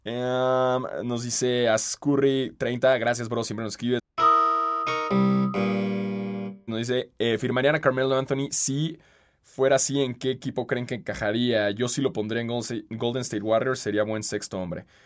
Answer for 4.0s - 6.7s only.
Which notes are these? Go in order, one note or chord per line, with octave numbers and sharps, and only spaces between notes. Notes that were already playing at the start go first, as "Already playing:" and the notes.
E4 A#4 D#6 E6
D#4 A#4 C#6
C2 G3
G2 A#2